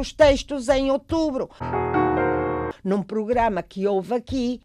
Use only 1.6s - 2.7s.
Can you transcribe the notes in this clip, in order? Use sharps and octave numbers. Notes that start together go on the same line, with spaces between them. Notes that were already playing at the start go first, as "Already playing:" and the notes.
Already playing: E1
F#4 G#4
D#2 D#3 F#4
A#4 C5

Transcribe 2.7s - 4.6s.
num programa que houve aqui,